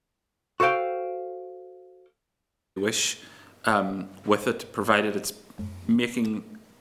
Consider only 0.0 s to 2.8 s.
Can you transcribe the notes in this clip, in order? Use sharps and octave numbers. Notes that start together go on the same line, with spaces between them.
F#4 A4 C5 F5 G5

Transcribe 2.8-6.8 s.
wish um, with it, provided it's making